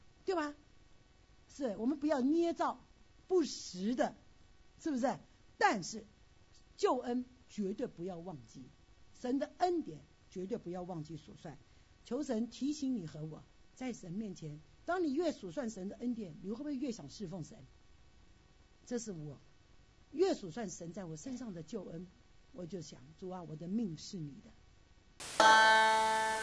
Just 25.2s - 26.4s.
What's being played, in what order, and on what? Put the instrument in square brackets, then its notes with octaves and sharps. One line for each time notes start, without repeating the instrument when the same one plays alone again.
[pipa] A3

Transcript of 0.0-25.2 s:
对吧？是我们不要捏造不实的，是不是？但是救恩绝对不要忘记神的恩典。绝对不要忘记数算，求神提醒你和我，在神面前，当你越数算神的恩典，你会不会越想侍奉神？这是我越数算神在我身上的救恩，我就想主啊，我的命是你的，